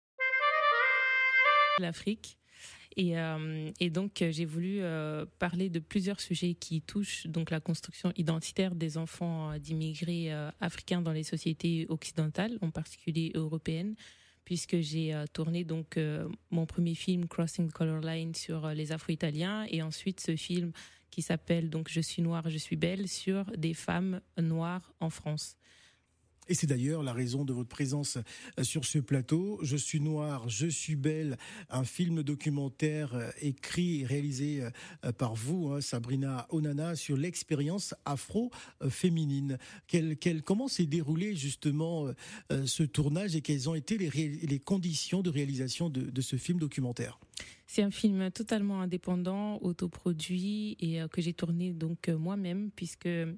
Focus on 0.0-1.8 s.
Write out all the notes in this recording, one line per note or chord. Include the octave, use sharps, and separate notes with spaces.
C5
C5
D5
D#5
D5
A#4
C5
D5